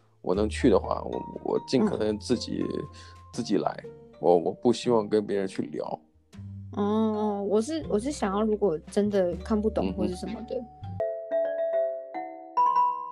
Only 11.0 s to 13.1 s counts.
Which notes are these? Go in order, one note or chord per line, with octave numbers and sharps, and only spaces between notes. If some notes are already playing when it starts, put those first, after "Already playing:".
Already playing: A4 C5 E5
D4 E5
D5
E5
G4 C5 E5
E4 F#5
B4 B5
C6
B5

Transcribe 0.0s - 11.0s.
我能去的话，我我尽可能自己、嗯、自己来。我我不希望跟别人去聊。哦，我是我是想要，如果真的看不懂或者什么的，嗯、